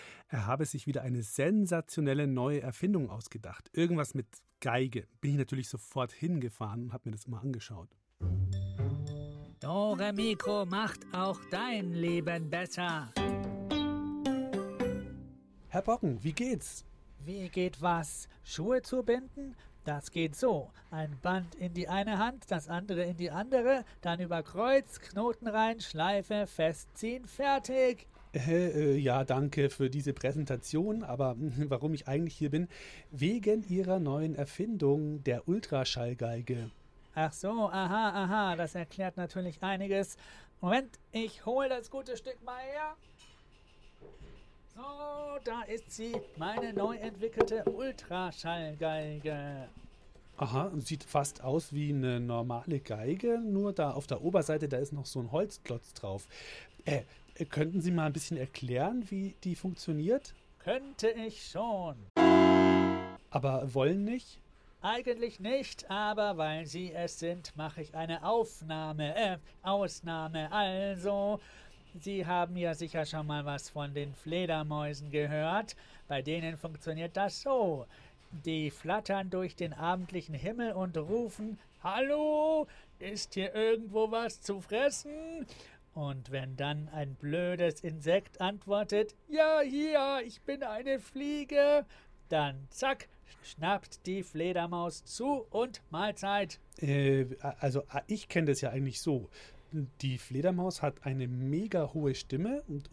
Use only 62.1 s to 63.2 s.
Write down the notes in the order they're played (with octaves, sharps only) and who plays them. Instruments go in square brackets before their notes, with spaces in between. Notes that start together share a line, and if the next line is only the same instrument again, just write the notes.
[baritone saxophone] F#2 [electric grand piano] E4 F5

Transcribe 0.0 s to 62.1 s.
Er habe sich wieder eine sensationelle neue Erfindung ausgedacht. Irgendwas mit Geige. Bin ich natürlich sofort hingefahren und habe mir das immer angeschaut. Dore Mikro macht auch dein Leben besser. Herr Brocken, wie geht's? Wie geht was? Schuhe zu binden? Das geht so. Ein Band in die eine Hand, das andere in die andere, dann über Kreuz, Knoten rein, Schleife, festziehen, fertig. Äh, äh, ja, danke für diese Präsentation, aber warum ich eigentlich hier bin, wegen Ihrer neuen Erfindung, der Ultraschallgeige. Ach so, aha, aha, das erklärt natürlich einiges. Moment, ich hole das gute Stück mal her. So, da ist sie, meine neu entwickelte Ultraschallgeige. Aha, sieht fast aus wie eine normale Geige, nur da auf der Oberseite, da ist noch so ein Holzklotz drauf. Äh, könnten Sie mal ein bisschen erklären, wie die funktioniert? Könnte ich schon.